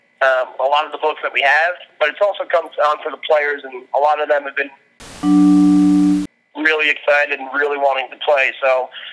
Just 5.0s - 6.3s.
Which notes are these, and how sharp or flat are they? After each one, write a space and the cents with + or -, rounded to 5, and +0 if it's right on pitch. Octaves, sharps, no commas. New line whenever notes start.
F#3 +0 D4 +0